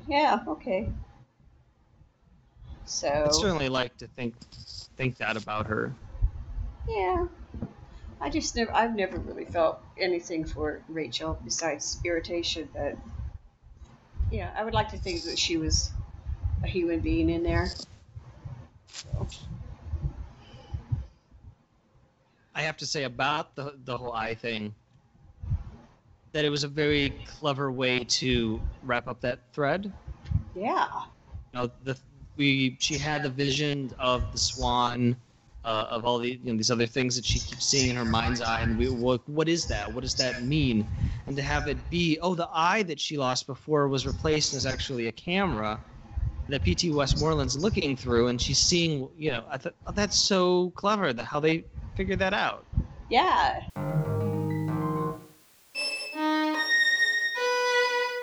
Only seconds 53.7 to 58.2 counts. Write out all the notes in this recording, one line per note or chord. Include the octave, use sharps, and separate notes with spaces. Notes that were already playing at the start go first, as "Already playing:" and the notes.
G1
D#3
G#2
G#3
D#4
B6
A#1
C6
F#4
E7
D#4
A#6
B4